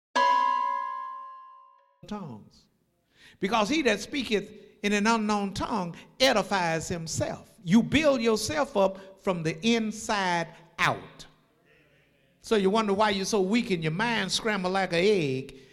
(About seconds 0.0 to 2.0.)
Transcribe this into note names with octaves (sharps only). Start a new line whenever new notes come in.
C#5 B5 C6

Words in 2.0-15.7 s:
tongues. Because he that speaketh in an unknown tongue edifies himself. You build yourself up from the inside out. So you wonder why you're so weak and your mind scrambled like an egg